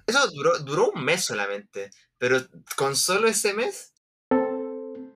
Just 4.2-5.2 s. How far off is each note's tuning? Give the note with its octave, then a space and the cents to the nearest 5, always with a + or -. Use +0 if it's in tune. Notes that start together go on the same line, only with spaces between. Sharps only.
C4 +0 A4 +0 C5 +0